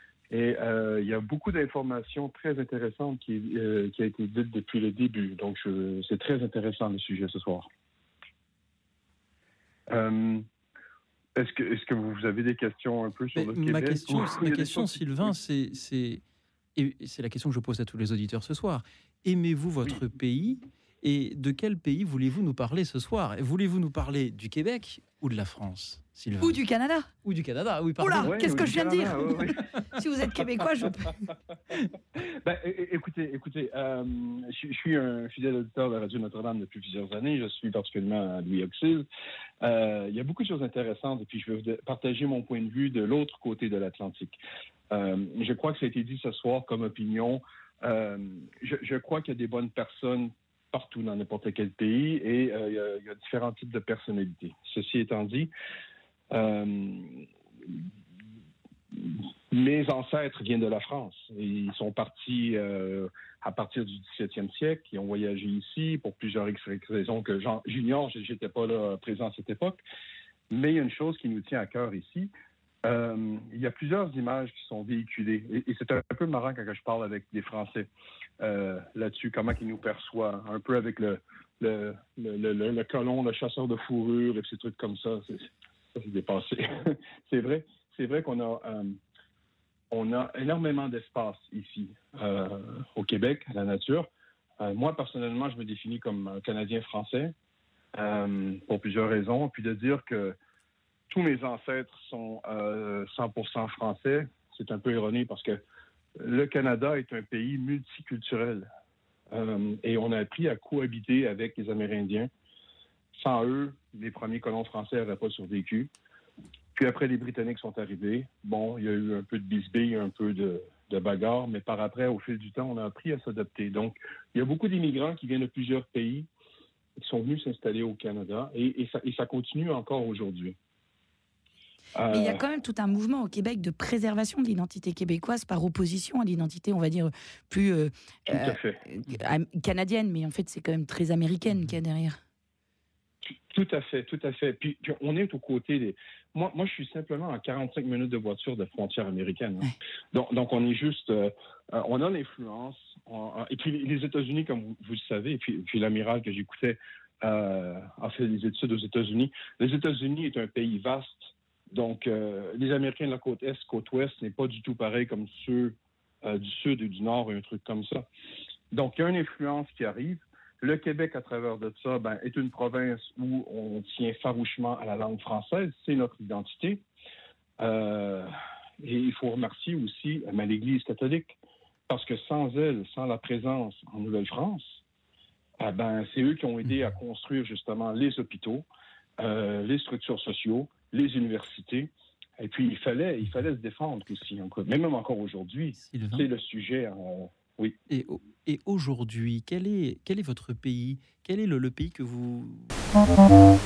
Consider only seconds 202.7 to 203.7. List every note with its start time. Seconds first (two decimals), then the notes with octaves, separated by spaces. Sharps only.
202.95 G#3
203.06 F2
203.17 G3
203.29 G2